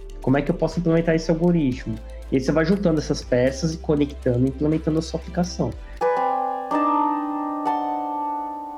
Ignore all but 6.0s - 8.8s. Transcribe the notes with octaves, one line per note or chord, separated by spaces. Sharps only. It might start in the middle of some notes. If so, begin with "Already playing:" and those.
B4 D5 G#5
C4
D4 D#4 D#5 A5
F#5 A5 C6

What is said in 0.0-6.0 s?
Como é que eu posso implementar esse algoritmo? E aí você vai juntando essas peças e conectando, implementando a sua aplicação.